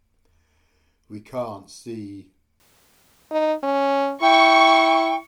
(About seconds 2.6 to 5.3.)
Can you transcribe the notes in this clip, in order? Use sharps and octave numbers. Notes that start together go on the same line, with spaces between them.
D#4
C#4
E4 G5 C#6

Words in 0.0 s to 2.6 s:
We can't see